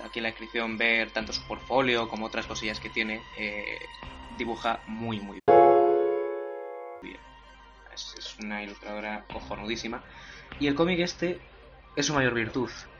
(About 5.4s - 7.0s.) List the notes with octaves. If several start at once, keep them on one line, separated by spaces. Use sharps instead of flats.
F4 G#4 A4 B4 C#5